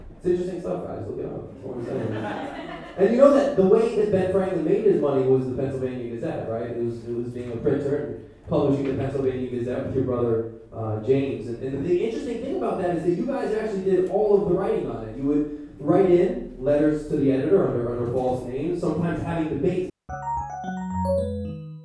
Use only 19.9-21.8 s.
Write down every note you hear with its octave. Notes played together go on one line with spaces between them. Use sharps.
C#2 F#5
A#5
C#2 G#5
F#5
F#3 F#5
A#5
F2 A#5
C#5
G#3 B4
D#3